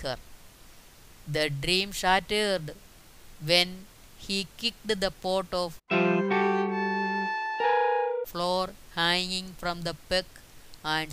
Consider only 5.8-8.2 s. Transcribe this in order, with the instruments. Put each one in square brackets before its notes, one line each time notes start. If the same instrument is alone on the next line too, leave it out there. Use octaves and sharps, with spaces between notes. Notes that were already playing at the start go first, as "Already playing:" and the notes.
[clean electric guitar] F3 F4 E5 [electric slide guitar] G3 [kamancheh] C5
[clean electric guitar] F#4 A4 [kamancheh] G4
[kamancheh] A5
[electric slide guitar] A#4 B4 [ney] G#5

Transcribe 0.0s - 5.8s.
her. The dream shattered when he kicked the pot of